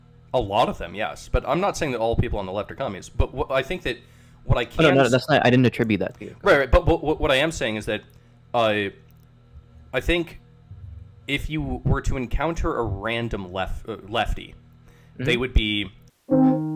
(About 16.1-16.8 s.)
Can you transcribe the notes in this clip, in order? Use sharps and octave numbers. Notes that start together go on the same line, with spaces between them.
D#3 C4